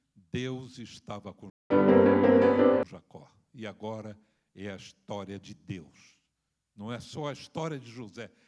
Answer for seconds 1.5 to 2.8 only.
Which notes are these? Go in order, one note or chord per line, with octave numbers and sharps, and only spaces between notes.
G2 D3 G3 B3
A#3 C4
B3 C#4
A#3 C4
B3 C#4
C4 D4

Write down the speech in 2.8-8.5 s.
Jacó. E agora é a história de Deus. Não é só a história de José,